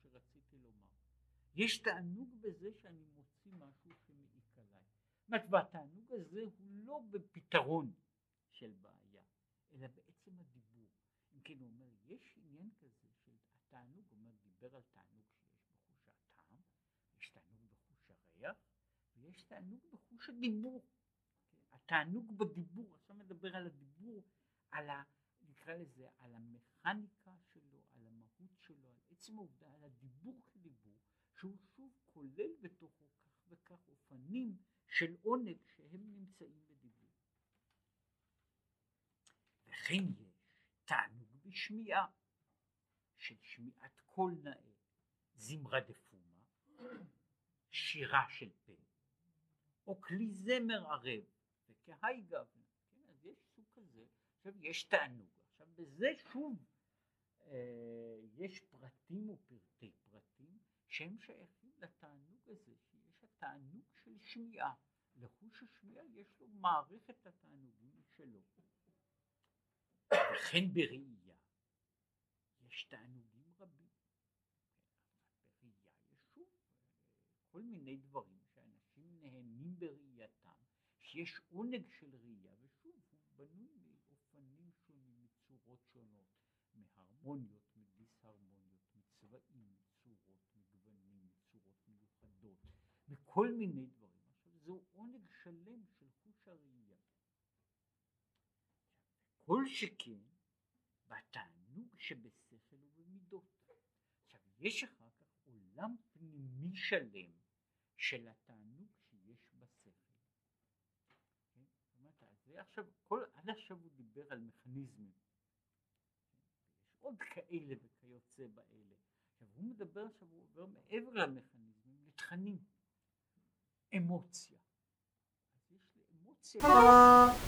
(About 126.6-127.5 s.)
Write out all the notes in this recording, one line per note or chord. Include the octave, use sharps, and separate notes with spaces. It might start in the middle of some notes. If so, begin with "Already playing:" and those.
D4
F#4
B3
A#4
B3